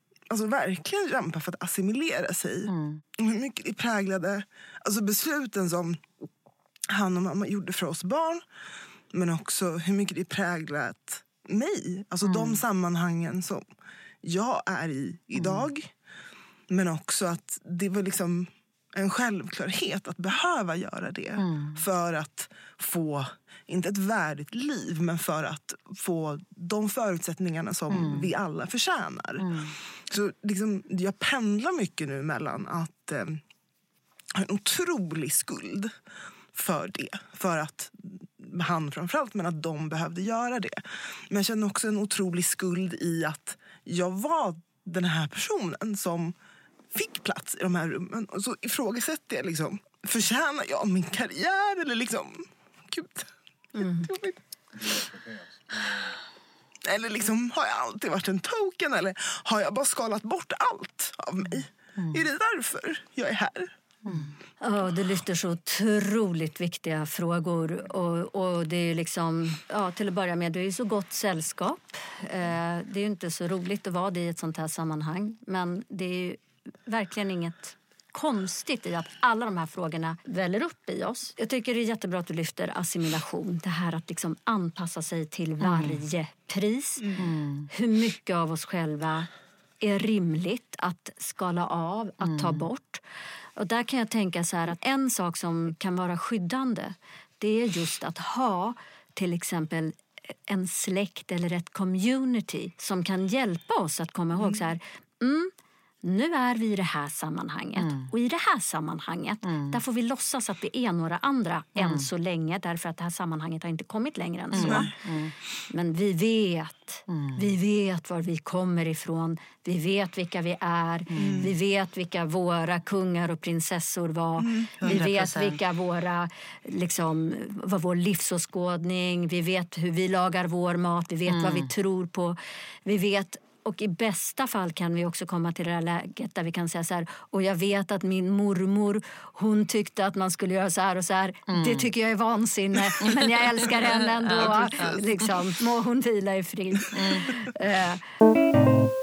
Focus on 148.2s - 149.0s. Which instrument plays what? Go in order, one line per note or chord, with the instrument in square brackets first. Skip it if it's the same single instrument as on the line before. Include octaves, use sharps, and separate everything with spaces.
[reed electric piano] A3 D#4
[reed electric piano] C#4 [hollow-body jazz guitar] E4
[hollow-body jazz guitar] A2 C3 D#4 [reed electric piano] D5
[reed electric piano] C5